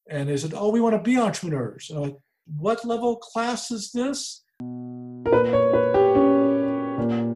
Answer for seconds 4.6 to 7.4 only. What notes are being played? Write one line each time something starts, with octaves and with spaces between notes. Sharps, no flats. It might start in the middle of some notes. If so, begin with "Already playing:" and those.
Already playing: B2
A#4
A#2 B4
C#5
B4
G4
C#4
A#2